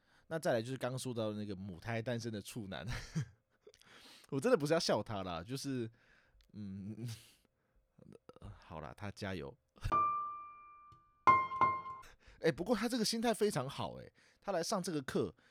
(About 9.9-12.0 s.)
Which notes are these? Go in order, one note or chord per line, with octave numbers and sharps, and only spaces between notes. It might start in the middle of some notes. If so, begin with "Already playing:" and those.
D6
C6
C6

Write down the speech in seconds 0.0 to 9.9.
那再来就是刚刚说到那个母胎单身的处男，我真的不是要笑他啦，就是嗯，好啦，他加油。